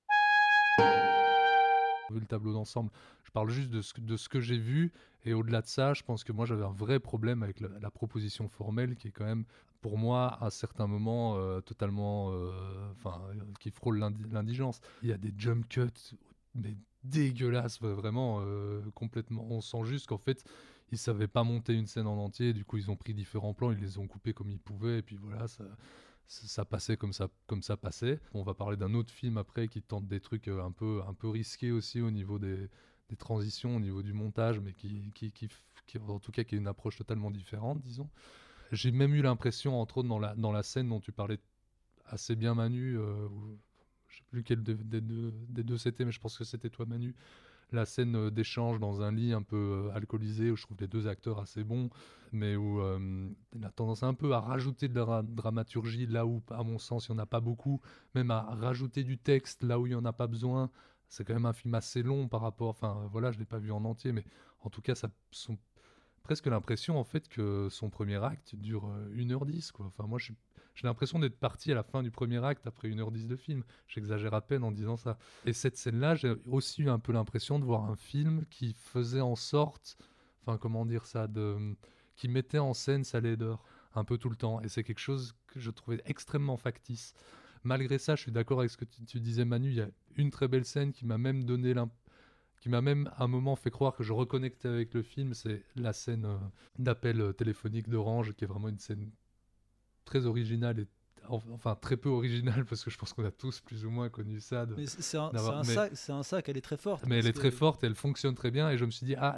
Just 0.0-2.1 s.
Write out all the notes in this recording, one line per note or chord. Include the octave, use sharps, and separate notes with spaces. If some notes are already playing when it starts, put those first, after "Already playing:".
G#5
A#4 G5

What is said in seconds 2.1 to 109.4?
vu le tableau d'ensemble. Je parle juste de ce, de ce que j'ai vu et au-delà de ça, je pense que moi, j'avais un vrai problème avec la, proposition formelle qui est quand même, pour moi, à certains moments, euh, totalement, euh, enfin, qui frôle l'indigence. Il y a des jump cuts, mais dégueulasses, vraiment euh, complètement. On sent juste qu'en fait ils savaient pas monter une scène en entier, du coup ils ont pris différents plans, ils les ont coupés comme ils pouvaient, et puis voilà, ça, ça, passait comme ça, comme ça passait. On va parler d'un autre film après qui tente des trucs euh, un peu, un peu risqués aussi au niveau des, des transitions, au niveau du montage, mais qui, qui, qui, en tout cas qui est une approche totalement différente, disons. J'ai même eu l'impression, entre autres dans la, dans la scène dont tu parlais assez bien Manu, euh, je sais plus deux, des deux c'était, mais je pense que c'était toi Manu, la scène euh, d'échange dans un lit un peu euh, alcoolisé, où je trouve les deux acteurs assez bons, mais où euh, il a tendance un peu à rajouter de la dramaturgie là où, à mon sens, il n'y en a pas beaucoup, même à rajouter du texte là où il n'y en a pas besoin. C'est quand même un film assez long par rapport, enfin voilà, je ne l'ai pas vu en entier, mais en tout cas, ça, son presque l'impression en fait que son premier acte dure 1h10 quoi. Enfin moi j'ai l'impression d'être parti à la fin du premier acte après 1h10 de film. J'exagère à peine en disant ça. Et cette scène-là, j'ai aussi eu un peu l'impression de voir un film qui faisait en sorte, enfin comment dire ça, de qui mettait en scène sa laideur un peu tout le temps. Et c'est quelque chose que je trouvais extrêmement factice. Malgré ça, je suis d'accord avec ce que tu, tu disais Manu, il y a une très belle scène qui m'a même donné l'impression qui m'a même à un moment fait croire que je reconnectais avec le film, c'est la scène euh, d'appel euh, téléphonique d'Orange, qui est vraiment une scène très originale et enfin très peu originale parce que je pense qu'on a tous plus ou moins connu ça. mais c'est un, un, sac, elle est très forte. Mais elle est très forte, elle fonctionne très bien et je me suis dit ah